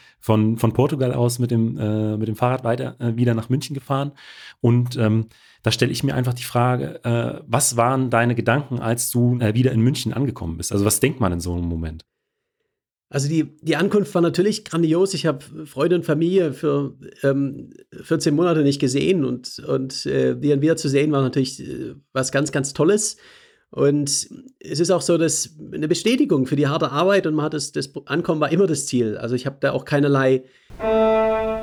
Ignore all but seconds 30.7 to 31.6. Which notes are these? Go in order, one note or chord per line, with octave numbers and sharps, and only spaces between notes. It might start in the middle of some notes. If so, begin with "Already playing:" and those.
A3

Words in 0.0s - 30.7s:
von, von Portugal aus mit dem, äh, mit dem Fahrrad weiter äh, wieder nach München gefahren. Und ähm, da stelle ich mir einfach die Frage, was waren deine Gedanken, als du wieder in München angekommen bist? Also was denkt man in so einem Moment? Also die, die Ankunft war natürlich grandios. Ich habe Freunde und Familie für ähm, 14 Monate nicht gesehen und, und äh, die dann wieder zu sehen war natürlich äh, was ganz, ganz Tolles. Und es ist auch so, dass eine Bestätigung für die harte Arbeit und man hat das, das Ankommen war immer das Ziel. Also ich habe da auch keinerlei,